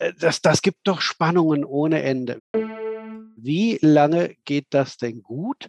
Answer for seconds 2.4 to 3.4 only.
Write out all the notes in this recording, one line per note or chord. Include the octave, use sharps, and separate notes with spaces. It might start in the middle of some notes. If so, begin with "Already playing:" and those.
A3